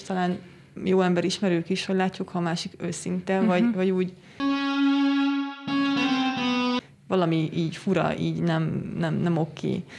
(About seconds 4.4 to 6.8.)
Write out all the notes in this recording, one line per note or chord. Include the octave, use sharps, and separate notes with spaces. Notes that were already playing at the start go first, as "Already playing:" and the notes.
Already playing: C#4
C#4
B3
C4
B3